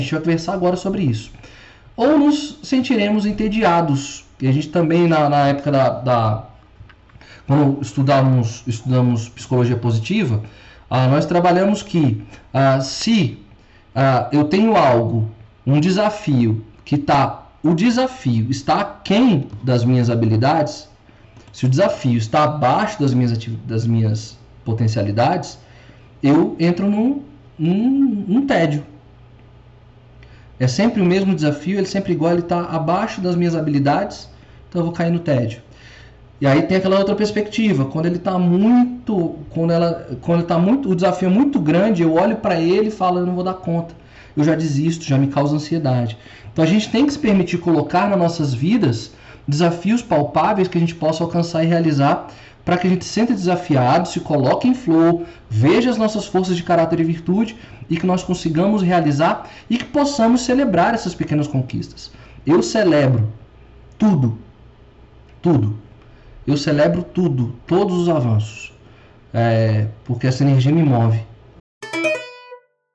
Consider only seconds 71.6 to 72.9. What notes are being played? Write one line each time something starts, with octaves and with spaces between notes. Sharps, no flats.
A4
E4
D#5
B4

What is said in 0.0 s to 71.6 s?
A gente vai conversar agora sobre isso. Ou nos sentiremos entediados. E a gente também, na, na época da, da quando estudamos, estudamos psicologia positiva, ah, nós trabalhamos que ah, se ah, eu tenho algo, um desafio que está, o desafio está aquém das minhas habilidades, se o desafio está abaixo das minhas, das minhas potencialidades, eu entro num, num, num tédio. É sempre o mesmo desafio, ele sempre igual, ele está abaixo das minhas habilidades, então eu vou cair no tédio. E aí tem aquela outra perspectiva, quando ele está muito, quando ela, quando está muito, o desafio é muito grande, eu olho para ele e falo, eu não vou dar conta. Eu já desisto, já me causa ansiedade. Então a gente tem que se permitir colocar nas nossas vidas desafios palpáveis que a gente possa alcançar e realizar para que a gente se sinta desafiado, se coloque em flow, veja as nossas forças de caráter e virtude e que nós consigamos realizar e que possamos celebrar essas pequenas conquistas. Eu celebro tudo, tudo. Eu celebro tudo, todos os avanços, é, porque essa energia me move.